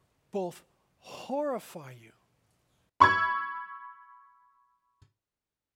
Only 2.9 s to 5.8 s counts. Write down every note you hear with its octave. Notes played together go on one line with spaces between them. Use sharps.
B5 C#6 E6 G#6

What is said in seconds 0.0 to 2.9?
both horrify you